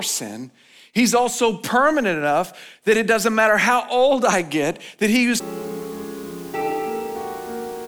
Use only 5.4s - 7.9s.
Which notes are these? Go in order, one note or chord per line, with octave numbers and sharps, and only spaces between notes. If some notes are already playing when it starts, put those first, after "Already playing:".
Already playing: F3 G#3 C#4 G4 A4
F3
G#3
F3
D#4 G4 A4
A#3
F#4
A#3